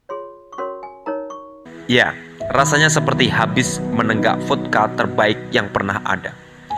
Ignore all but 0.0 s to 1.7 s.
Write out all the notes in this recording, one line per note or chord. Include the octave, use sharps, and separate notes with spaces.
F4 G#4 C#5 C6
C#6
C#4 F#4 A#4 C#5 C6
G#5
D#4 A#4 C#5 A#5
C#6